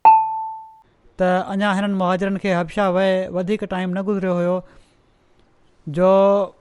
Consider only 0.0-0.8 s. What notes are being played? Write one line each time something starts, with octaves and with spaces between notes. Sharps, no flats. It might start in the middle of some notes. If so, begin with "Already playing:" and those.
A5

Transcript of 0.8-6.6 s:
त अञा हिननि मुहाजरनि खे हब्शा वहे वधीक टाइम न गुज़रियो हुयो जो